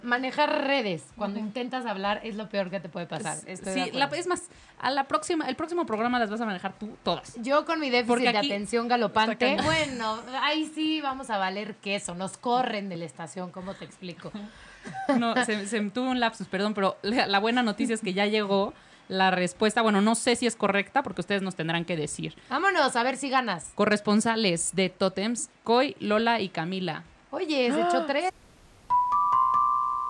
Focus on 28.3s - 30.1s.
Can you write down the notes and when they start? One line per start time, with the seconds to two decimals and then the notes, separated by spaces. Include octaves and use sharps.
28.90 B5
29.12 D6
29.32 C6
29.54 D6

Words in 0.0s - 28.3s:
Manejar redes cuando intentas hablar es lo peor que te puede pasar. De sí, la- es más, a la próxima, el próximo programa las vas a manejar tú todas. Yo con mi déficit Porque de atención galopante, bueno, ahí sí vamos a valer queso. Nos corren de la estación, ¿cómo te explico? No, se, se me tuvo un lapsus, perdón, pero la, la buena noticia es que ya llegó la respuesta. Bueno, no sé si es correcta porque ustedes nos tendrán que decir. Vámonos, a ver si ganas. Corresponsales de Totems, Coy, Lola y Camila. Oye, se echó tres.